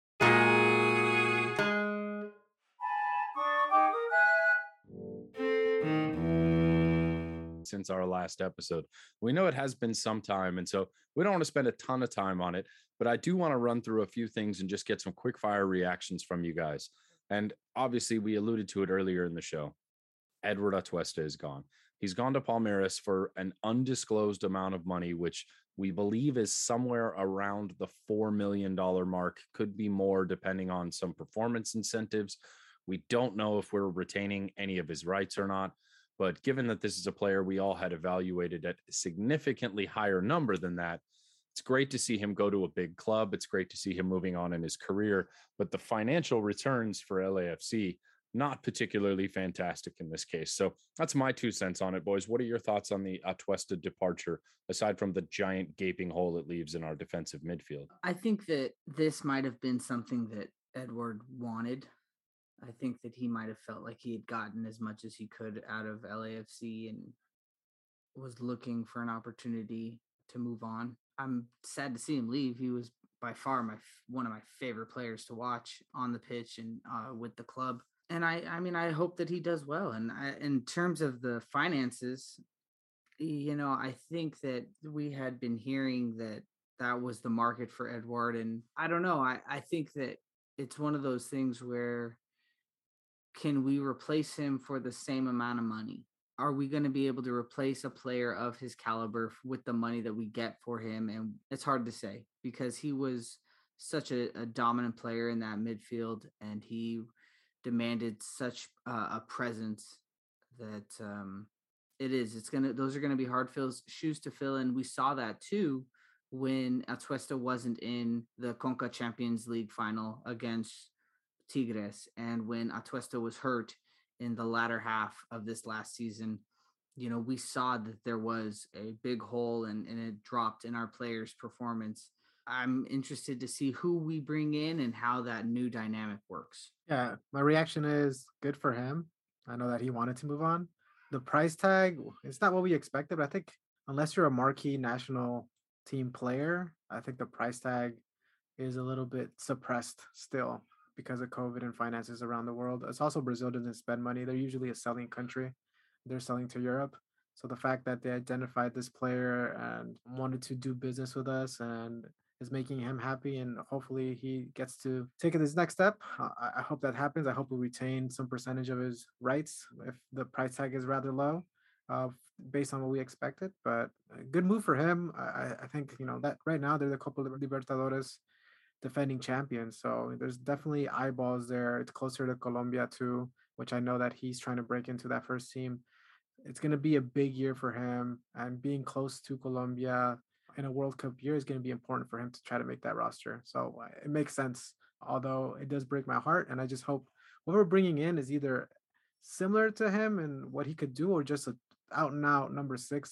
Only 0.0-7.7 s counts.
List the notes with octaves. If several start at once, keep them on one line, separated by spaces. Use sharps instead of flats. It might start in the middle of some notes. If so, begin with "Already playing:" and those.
A#2 G#3 F#4 G#4
G#3
G#5 A5 B5
D4 C#6 D#6
D#4 G#4 G5 D6
A#4 D#6
E5 G#5 F#6
A#1 G2 D3
C4 A4
A2 D3 D#3 D#4
E2 E3